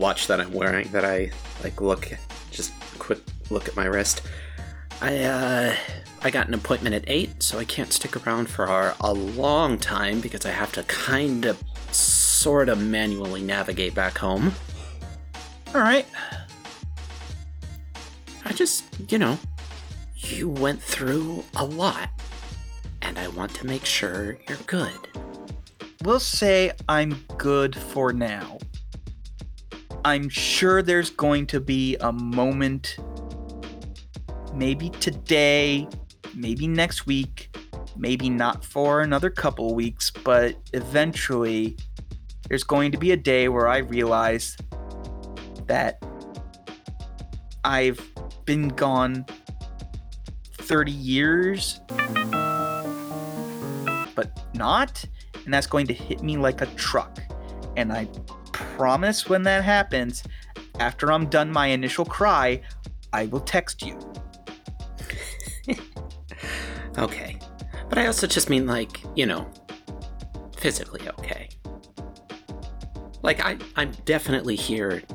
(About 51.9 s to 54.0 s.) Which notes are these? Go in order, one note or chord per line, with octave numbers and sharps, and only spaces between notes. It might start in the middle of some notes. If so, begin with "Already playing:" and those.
Already playing: A#2 C4
D5
A2
D#5
D#3 E5
D#3
D4
D#3
A#3
C#3
E4 E5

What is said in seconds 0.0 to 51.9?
watch that I'm wearing that I like look just quick look at my wrist. I uh I got an appointment at 8, so I can't stick around for a, a long time because I have to kind of sort of manually navigate back home. All right. I just, you know, you went through a lot and I want to make sure you're good. We'll say I'm good for now. I'm sure there's going to be a moment, maybe today, maybe next week, maybe not for another couple weeks, but eventually there's going to be a day where I realize that I've been gone 30 years,